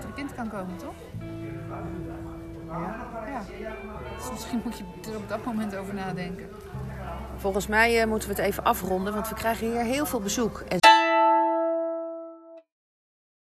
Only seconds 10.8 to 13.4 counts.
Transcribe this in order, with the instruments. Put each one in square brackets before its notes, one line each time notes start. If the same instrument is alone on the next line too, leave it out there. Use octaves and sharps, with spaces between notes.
[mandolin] E4 E5 A5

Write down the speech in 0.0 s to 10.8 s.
er een kind kan komen, toch? Ja. Ja. Dus misschien moet je er op dat moment over nadenken. Volgens mij eh, moeten we het even afronden, want we krijgen hier heel veel bezoek. En